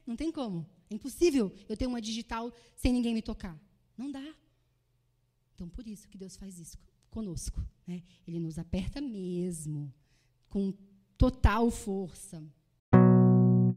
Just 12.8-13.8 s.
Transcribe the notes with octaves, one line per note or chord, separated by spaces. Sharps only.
B2 F#3